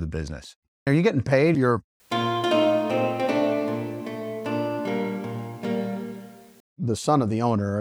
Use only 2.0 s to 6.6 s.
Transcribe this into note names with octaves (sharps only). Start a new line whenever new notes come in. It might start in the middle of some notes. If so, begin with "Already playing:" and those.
A#2 F4
F4
A3 D#4
A#2 C4
C4
A3 D4
A#2
A3
A#2 D4
G3 A#3
A#2
G3 A#3